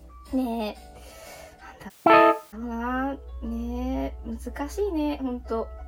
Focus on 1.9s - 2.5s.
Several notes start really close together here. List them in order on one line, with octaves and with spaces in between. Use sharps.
E4 A4 D#5